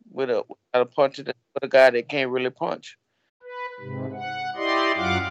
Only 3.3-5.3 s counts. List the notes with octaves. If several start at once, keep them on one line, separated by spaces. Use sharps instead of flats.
B4
G#2 C3
F#5
E4 G4 D5 D#5 C6
F#2 F#3 F4 F5 F#5 D6